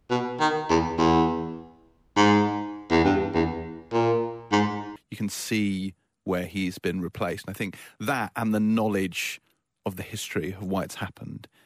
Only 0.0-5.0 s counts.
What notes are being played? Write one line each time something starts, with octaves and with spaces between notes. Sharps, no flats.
B2
D#3
E2
E2
G#2
E2
G2
E2
A#2
G#2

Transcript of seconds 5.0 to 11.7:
You can see where he's been replaced, and I think that and the knowledge of the history of why it's happened